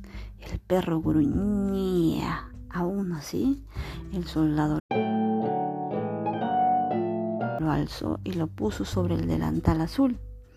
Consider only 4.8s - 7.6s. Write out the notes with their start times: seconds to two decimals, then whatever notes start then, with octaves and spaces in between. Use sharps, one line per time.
4.91 A2 F#3 A3 G5
5.42 F#2 D3 F#3
5.91 A2 E3 G#3
6.26 G#5
6.33 G5
6.41 G2 D3 F#3 A#3 F#5
6.91 A2 F3 A3 E5
7.40 B2 G3 A#3 F5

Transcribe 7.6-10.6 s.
lo alzó y lo puso sobre el delantal azul.